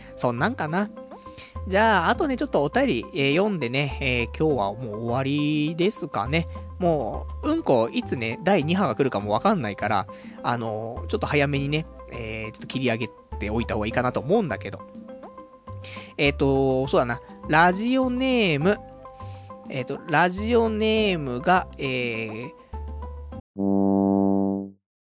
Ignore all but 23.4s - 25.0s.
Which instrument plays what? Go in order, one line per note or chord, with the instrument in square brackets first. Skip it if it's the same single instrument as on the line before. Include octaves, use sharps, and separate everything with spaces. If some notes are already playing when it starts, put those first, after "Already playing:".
[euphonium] G2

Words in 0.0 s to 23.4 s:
そんなんかな。じゃあ、あとね、ちょっとお便り、えー、読んでね、えー、今日はもう終わりですかね。もう、うんこ、いつね、第2波が来るかもわかんないから、あのー、ちょっと早めにね、えー、ちょっと切り上げておいた方がいいかなと思うんだけど。えっ、ー、と、そうだな、ラジオネーム、えっ、と、ラジオネームが、えー、